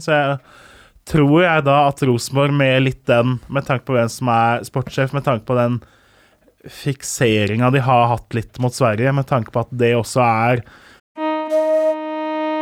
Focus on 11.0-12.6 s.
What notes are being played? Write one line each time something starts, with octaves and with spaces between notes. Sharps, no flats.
D#4
D#4 D#5